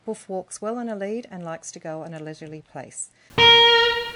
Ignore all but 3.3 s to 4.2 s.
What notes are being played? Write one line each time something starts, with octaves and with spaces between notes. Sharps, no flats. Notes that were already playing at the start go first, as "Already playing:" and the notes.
A#4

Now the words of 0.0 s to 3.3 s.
Buff walks well on a lead and likes to go on a leisurely pace.